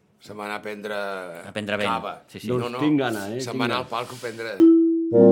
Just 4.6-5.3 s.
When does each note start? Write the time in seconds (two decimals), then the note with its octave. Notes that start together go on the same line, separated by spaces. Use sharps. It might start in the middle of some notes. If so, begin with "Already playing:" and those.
Already playing: E4
5.11 A#2 G3 C4 F4